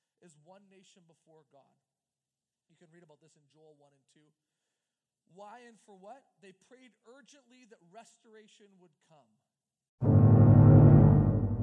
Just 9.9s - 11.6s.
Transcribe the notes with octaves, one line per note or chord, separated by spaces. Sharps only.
G1 D#2 A2